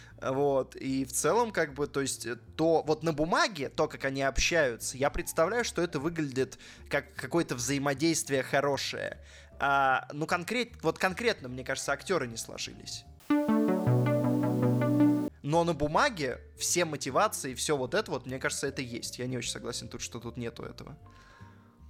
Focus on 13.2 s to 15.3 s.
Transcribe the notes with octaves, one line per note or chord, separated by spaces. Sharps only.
D4
A3
F#3
B2
D4
B2
B2
B2
D4
D4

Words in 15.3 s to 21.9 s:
Но на бумаге все мотивации, все вот это вот, мне кажется, это есть. Я не очень согласен тут, что тут нету этого.